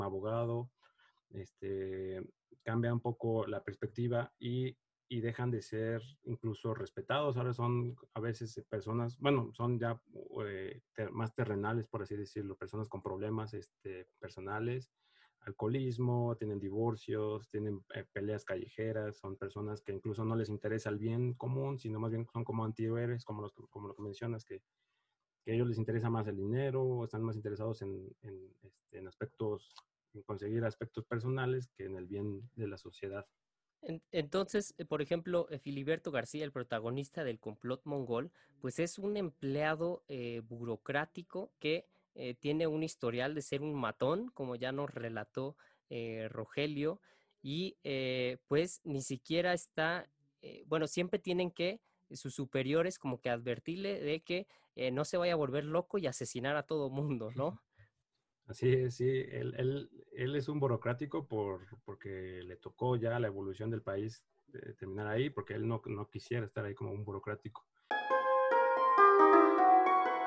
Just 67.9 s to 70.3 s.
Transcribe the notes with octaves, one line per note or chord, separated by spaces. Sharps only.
G#5
C5
A#4
C6
G4
D#4
E4
F#4
C#6
B4